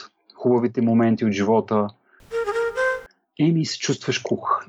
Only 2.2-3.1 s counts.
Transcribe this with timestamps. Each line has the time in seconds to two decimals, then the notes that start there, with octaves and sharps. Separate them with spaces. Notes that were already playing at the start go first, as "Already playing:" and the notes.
2.32 A#4
2.46 G#4
2.53 A#4
2.76 C5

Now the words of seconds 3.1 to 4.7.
еми се чувстваш кух.